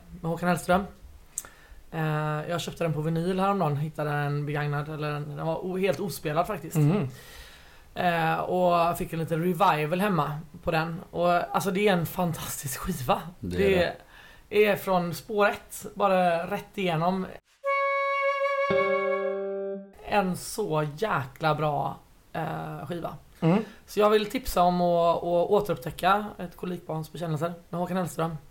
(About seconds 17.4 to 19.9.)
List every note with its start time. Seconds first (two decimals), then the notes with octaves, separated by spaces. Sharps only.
17.64 C#5
18.71 G3